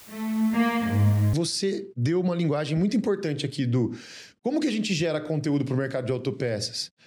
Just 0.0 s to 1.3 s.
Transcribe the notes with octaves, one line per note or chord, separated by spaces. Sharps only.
A3
A#3
G#2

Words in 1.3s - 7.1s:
Você deu uma linguagem muito importante aqui do como que a gente gera conteúdo para o mercado de autopeças?